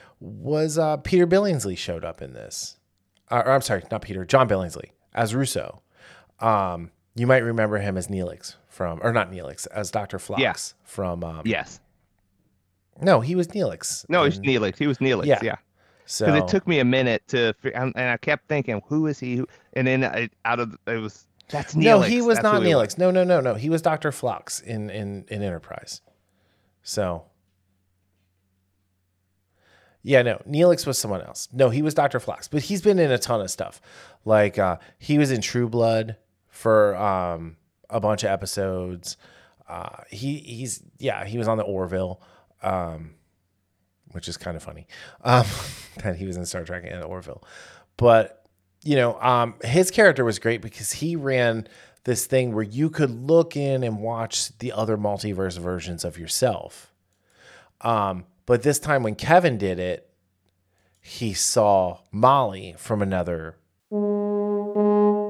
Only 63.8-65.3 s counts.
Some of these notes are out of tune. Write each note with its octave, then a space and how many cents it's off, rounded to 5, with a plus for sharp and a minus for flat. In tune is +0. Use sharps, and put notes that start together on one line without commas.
G#3 -15
G#3 +0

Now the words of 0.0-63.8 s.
was uh, Peter Billingsley showed up in this. Uh, or I'm sorry, not Peter, John Billingsley as Russo. Um, you might remember him as Neelix from, or not Neelix, as Doctor Phlox Yeah. from. Um, yes. No, he was Neelix. No, he's Neelix. He was Neelix. Yeah. Yeah. So Because it took me a minute to, and I kept thinking, who is he? And then I, out of it was that's Neelix. no, he was That's not Neelix. No, no, no, no. He was Doctor Phlox in in in Enterprise. So. Yeah, no, Neelix was someone else. No, he was Dr. Phlox, but he's been in a ton of stuff. Like uh, he was in True Blood for um, a bunch of episodes. Uh, he he's yeah, he was on the Orville, um, which is kind of funny um, that he was in Star Trek and Orville. But you know, um, his character was great because he ran this thing where you could look in and watch the other multiverse versions of yourself. Um, but this time when Kevin did it, he saw Molly from another